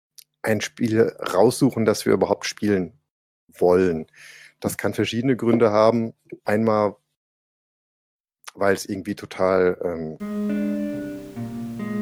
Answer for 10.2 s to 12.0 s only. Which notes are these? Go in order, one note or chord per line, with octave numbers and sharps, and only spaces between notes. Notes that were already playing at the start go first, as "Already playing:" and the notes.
Already playing: G#3
D4
C2
A#2
G#3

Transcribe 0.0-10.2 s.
ein Spiel raussuchen, das wir überhaupt spielen wollen. Das kann verschiedene Gründe haben. Einmal, weil es irgendwie total ähm,